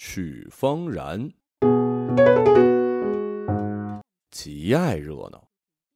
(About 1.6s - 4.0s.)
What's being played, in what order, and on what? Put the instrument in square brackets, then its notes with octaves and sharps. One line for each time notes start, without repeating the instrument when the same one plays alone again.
[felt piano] B2 G#4
B2
C#5
B4
A4
G#4
B3 F#4
G#3
G#2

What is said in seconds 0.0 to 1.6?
曲方然